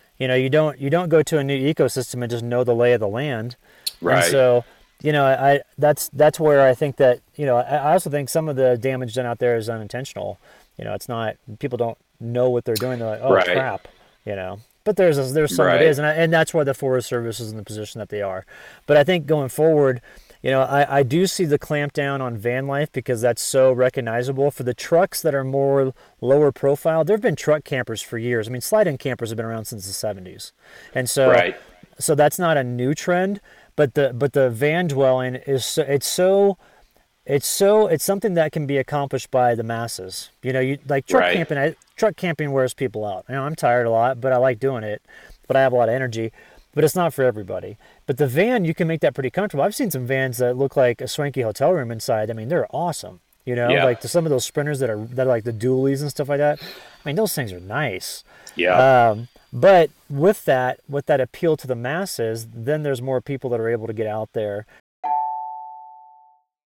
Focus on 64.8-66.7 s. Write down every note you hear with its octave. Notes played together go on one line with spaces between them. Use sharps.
F#5 A5